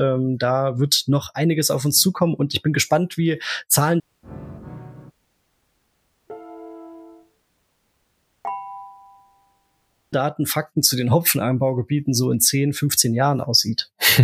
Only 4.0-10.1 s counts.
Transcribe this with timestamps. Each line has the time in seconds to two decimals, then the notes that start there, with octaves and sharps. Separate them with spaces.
4.24 F1 C2 F#2 D3 A3
4.62 B2 D3 D#3 F#3
6.30 E4 A4 F5
8.45 G5 B5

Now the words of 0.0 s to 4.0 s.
Ähm, da wird noch einiges auf uns zukommen und ich bin gespannt, wie wie Zahlen,